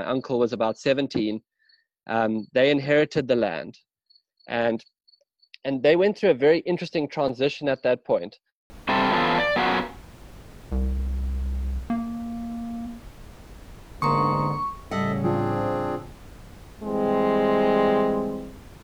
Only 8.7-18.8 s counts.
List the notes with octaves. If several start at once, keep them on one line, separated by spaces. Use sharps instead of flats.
C3 G3 A4 C5
E3 F3 B3 C#4 F4 A4
D5
F#3 A#3 B3 C#4 F4 F#4
C2
A#3
E2 G#2 D3 A#3 A#5 C6 C#6 D#6
A2 C#3 G3 A4 D#5 E5 F#5
F3 C4 D4 G#4
E3 G3 G#3 C4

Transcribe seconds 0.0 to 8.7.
uncle was about 17 um, they inherited the land. And and they went through a very interesting transition at that point.